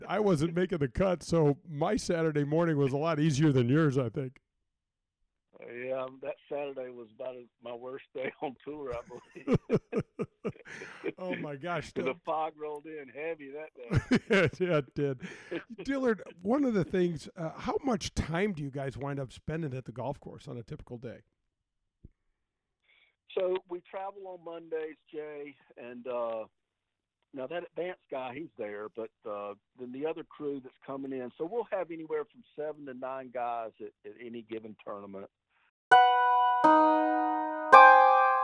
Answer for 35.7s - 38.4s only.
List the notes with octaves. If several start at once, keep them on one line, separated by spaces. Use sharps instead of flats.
B4 F#5
D#4
C5 G5 G#5 D6